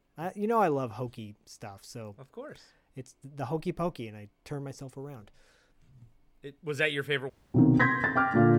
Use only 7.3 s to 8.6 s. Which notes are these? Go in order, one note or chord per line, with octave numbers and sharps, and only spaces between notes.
B1 C3 D#3
C6 G6 G#6 A#6 B6
A6
G5 D6 F6
A#2 D3 F4